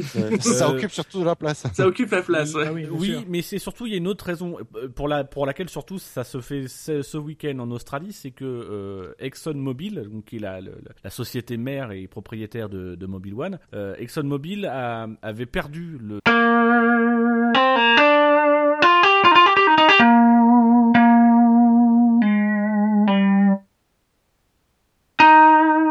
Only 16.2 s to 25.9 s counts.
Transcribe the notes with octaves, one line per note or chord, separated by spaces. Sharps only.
A#3
C4
A#3
D4
F4
G4
F4
D#4
F4
G4
G4
D#4
D#4
G4
A#3
A#3
G#3
G3
D#4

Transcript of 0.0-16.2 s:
ça Euh, occupe surtout de la place. Ça occupe la place, ouais. Ah oui, Oui, mais c'est surtout il y a une autre raison euh, pour la pour laquelle surtout ça se fait ce, ce week-end en Australie, c'est que euh, ExxonMobil, donc qui est la, la, la société mère et propriétaire de, de Mobile One, euh, ExxonMobil a, avait perdu le,